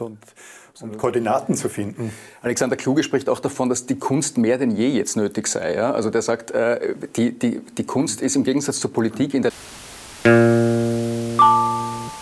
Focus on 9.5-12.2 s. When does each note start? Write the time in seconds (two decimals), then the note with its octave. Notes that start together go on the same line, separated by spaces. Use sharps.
10.25 A#2
11.39 A5 D6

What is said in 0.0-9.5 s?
und und Koordinaten zu finden. Alexander Kluge spricht auch davon, dass die Kunst mehr denn je jetzt nötig sei. Ja? Also der sagt, äh, die, die, die Kunst ist im Gegensatz zur Politik in der